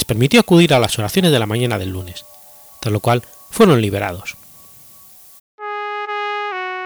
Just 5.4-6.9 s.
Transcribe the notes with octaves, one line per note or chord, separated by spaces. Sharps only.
G#4
G#4
F#4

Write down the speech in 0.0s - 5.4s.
permitió acudir a las oraciones de la mañana del lunes, tras lo cual fueron liberados.